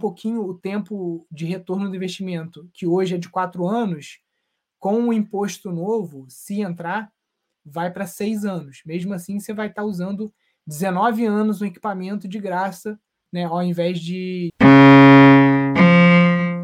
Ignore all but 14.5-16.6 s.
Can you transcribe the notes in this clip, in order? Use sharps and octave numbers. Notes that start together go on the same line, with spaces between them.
C#3
F3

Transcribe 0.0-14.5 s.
pouquinho o tempo de retorno do investimento, que hoje é de quatro anos, com o imposto novo, se entrar, vai para seis anos. Mesmo assim, você vai estar tá usando 19 anos o equipamento de graça, né, ao invés de,